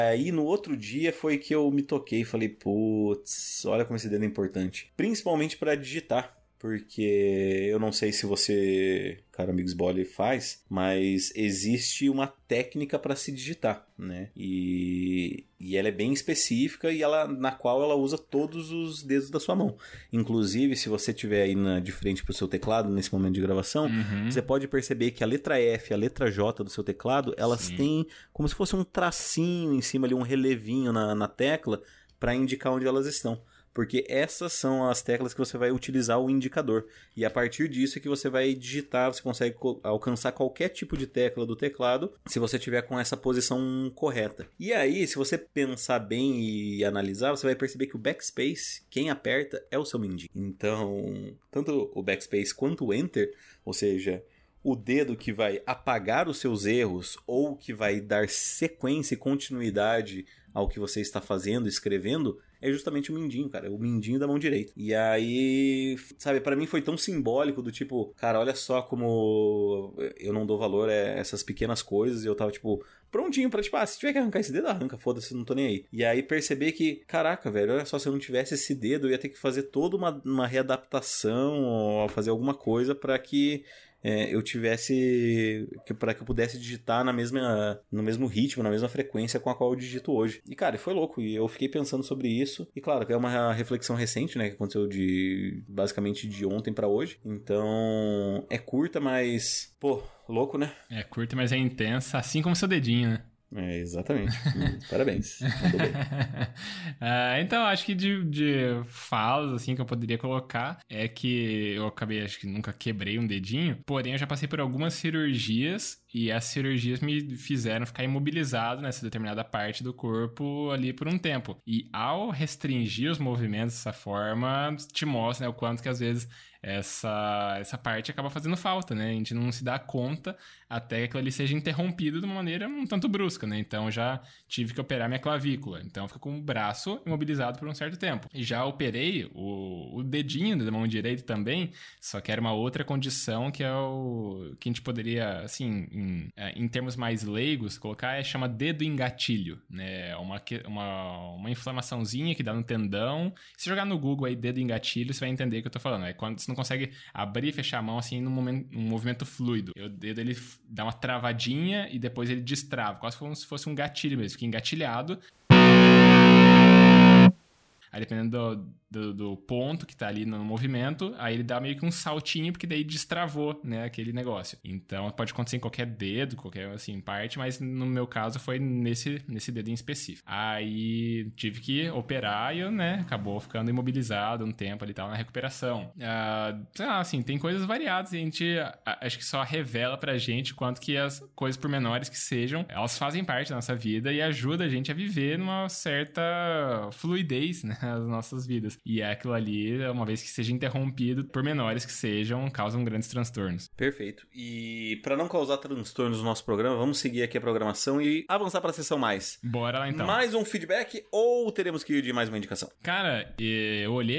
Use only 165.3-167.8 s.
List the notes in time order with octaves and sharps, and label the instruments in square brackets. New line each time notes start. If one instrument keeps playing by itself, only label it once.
[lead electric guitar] F#3 B3